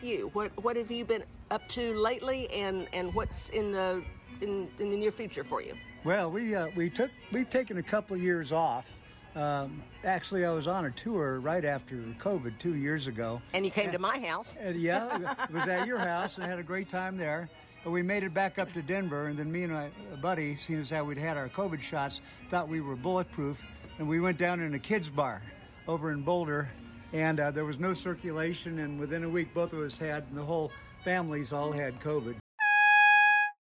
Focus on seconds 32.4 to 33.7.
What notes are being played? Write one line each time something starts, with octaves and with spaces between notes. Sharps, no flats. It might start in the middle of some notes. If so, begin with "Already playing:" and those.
G#5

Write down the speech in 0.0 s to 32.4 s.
you. What what have you been up to lately, and and what's in the in, in the near future for you? Well, we uh, we took we've taken a couple of years off. Um, actually, I was on a tour right after COVID two years ago. And you came to my house. And yeah, it was at your house and had a great time there. But we made it back up to Denver, and then me and my buddy, seeing as how we'd had our COVID shots, thought we were bulletproof, and we went down in a kids bar over in Boulder, and uh, there was no circulation, and within a week, both of us had, and the whole families all had COVID.